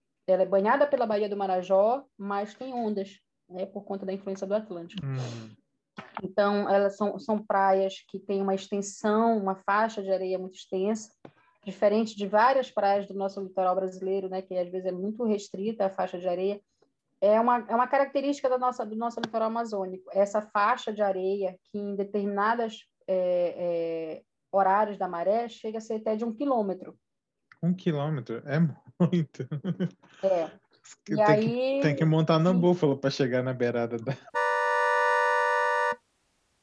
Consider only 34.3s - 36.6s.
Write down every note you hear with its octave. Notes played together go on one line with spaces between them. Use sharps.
B4 D5 A#5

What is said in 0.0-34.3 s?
ela é banhada pela Baía do Marajó, mas tem ondas, né, por conta da influência do Atlântico. Uhum. Então, elas são, são praias que têm uma extensão, uma faixa de areia muito extensa, diferente de várias praias do nosso litoral brasileiro, né, que às vezes é muito restrita a faixa de areia. É uma, é uma característica da nossa, do nosso litoral amazônico, essa faixa de areia que em determinadas é, é, horários da maré chega a ser até de um quilômetro. Um quilômetro? É muito. É. tem, aí, que, tem que montar no búfalo para chegar na beirada da.